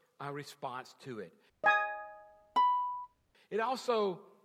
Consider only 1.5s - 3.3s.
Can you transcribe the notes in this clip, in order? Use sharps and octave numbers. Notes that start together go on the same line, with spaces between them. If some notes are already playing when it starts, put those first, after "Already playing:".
D#5 G#5 D#6
B5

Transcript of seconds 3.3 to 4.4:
It also